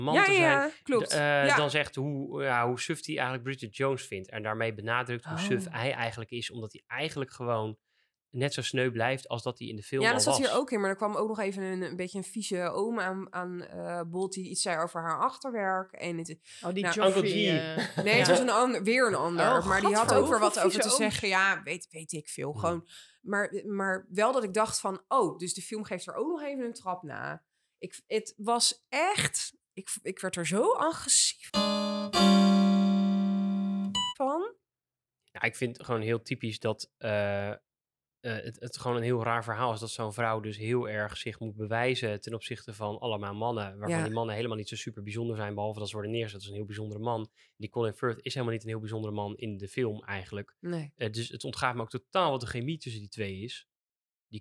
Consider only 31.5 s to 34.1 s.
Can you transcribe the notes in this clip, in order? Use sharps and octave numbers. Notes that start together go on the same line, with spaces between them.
G#3 D4
G3 C#4 F4 G4
B5